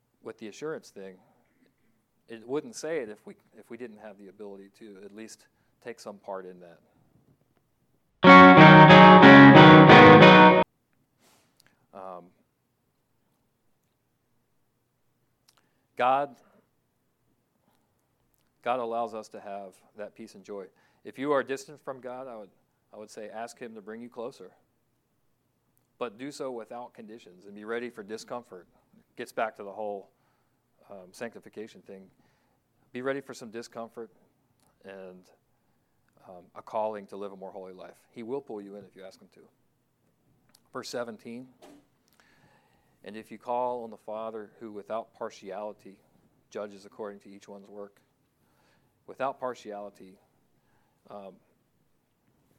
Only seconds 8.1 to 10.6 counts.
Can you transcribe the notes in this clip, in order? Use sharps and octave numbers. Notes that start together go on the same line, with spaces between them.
F#3 C#4 F#4
D#3 F#3 D#4
F#3 D#4 G#4
C#3 G#3 C#4 F#4
D#3 F#3 D#4 B4
D#3 G#3 B3 F#4 B4
F#3 D#4 B4